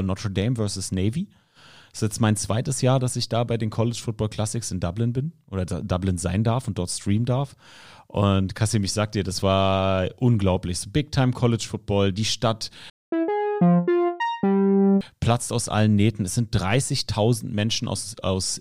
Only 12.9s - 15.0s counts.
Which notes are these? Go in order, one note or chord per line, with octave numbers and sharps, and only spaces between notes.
E4
G#4
F3
F4
A#5
G3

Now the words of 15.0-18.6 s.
platzt aus allen Nähten. Es sind 30.000 Menschen aus, aus